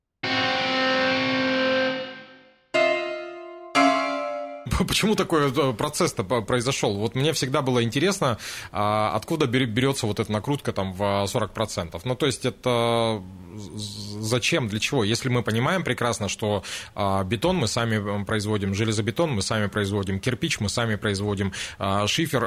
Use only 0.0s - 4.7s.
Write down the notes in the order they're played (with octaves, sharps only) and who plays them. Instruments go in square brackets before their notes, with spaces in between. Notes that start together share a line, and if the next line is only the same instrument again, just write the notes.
[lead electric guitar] C4 F#4
[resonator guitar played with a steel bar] F4 D#5 E5
[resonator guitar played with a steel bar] C#4 F5 [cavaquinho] D5 E5 C6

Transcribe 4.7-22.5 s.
почему такой э, процесс-то произошел? Вот мне всегда было интересно, а, откуда берется вот эта накрутка там в 40%. Ну, то есть это зачем, для чего? Если мы понимаем прекрасно, что а, бетон мы сами производим, железобетон мы сами производим, кирпич мы сами производим, а, шифер,